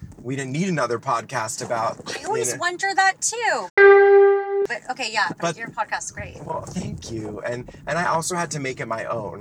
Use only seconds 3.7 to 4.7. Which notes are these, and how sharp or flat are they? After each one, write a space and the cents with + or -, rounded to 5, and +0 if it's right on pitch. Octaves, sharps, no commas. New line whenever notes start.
G4 +30